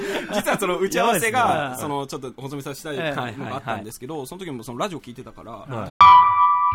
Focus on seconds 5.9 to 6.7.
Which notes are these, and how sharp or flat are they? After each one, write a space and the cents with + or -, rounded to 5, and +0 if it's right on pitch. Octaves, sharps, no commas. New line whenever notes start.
B5 +0 D6 -10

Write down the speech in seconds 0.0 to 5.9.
実はその打ち合わせが、その、ちょっと細見さんしたいのえ。えがあったんですけど、その時もそのラジオ聞いてたから、い。